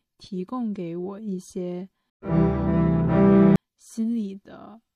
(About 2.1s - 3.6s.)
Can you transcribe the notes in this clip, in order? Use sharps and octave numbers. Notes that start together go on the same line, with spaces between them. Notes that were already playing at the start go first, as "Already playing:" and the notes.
D2 C3 E3 G3
E3
E3 G3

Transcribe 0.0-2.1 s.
提供给我一些